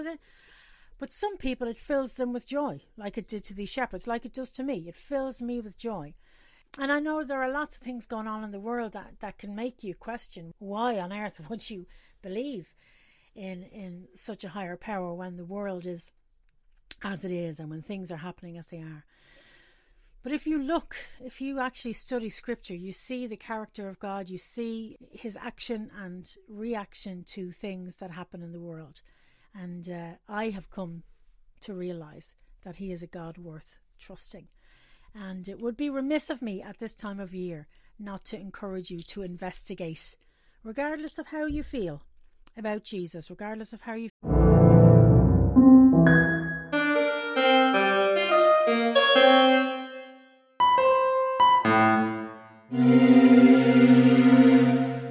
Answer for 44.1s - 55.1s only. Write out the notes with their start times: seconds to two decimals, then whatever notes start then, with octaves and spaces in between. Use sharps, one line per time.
44.23 A#1 F2 D3 E3 F3
45.06 C2 F#2
45.56 C4
45.93 E3
46.07 G#6
46.73 D4
46.95 A#4
47.36 C4
47.74 G3
48.16 F4
48.31 D#5
48.67 A#3
48.96 C#5
49.15 C4
50.60 B5
50.78 C5
51.40 B5
51.65 A2
52.68 C3 B3 C4 A#4 F5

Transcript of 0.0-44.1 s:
with it. But some people, it fills them with joy, like it did to these shepherds, like it does to me. It fills me with joy. And I know there are lots of things going on in the world that, that can make you question why on earth would you believe in in such a higher power when the world is as it is and when things are happening as they are. But if you look, if you actually study scripture, you see the character of God, you see his action and reaction to things that happen in the world. And uh, I have come to realize that he is a God worth trusting. And it would be remiss of me at this time of year not to encourage you to investigate, regardless of how you feel about Jesus, regardless of how you